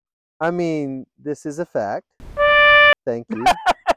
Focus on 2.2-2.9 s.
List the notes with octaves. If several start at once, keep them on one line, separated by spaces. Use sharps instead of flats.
D5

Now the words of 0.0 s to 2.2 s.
I mean, this is a fact.